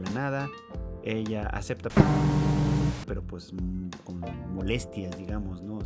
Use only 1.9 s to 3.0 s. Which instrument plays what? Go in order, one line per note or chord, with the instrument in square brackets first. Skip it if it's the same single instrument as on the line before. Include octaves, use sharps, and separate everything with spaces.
[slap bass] B1 D3 D#3 G3